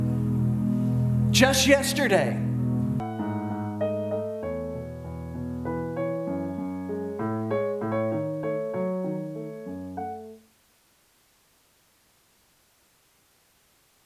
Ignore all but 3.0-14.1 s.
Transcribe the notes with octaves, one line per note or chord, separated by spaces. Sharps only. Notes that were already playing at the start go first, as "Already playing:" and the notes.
Already playing: A2 F#5
G#2
G#2
A3 D#5
A3 D#5
E2 C#5
B2
E2
B2
E3 B4
E3 C#5
F#2
F#2
G#3
A2
G#3 C#5
A2
C#5
D#3 C#5
A3 C#5
F#3 C#5
D#3
A3
F#2
A3 F#5